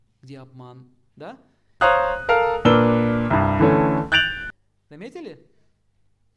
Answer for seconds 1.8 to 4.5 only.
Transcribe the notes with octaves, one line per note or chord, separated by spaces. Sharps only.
C5 C#5 F5 A#5 D#6 F#6
A4 A#4 F5
A#2 D4 A#4 B4 E6 G7
C2 G2
D3 E3 A3 C#4
F#6 G6 A6 D7 F7 F#7